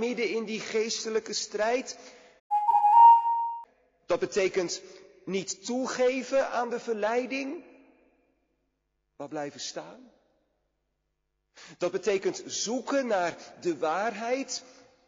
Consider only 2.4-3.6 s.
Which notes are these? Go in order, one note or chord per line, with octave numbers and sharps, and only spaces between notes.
G#5
A#5
G#5
G#5
A#5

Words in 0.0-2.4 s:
midden in die geestelijke strijd.